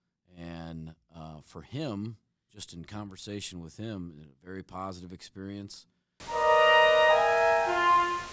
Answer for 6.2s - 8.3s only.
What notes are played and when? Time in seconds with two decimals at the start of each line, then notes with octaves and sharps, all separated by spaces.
6.30 A#4 B4 D5 D#5 A#5
7.10 A#4 E5 G5 G#5
7.68 F4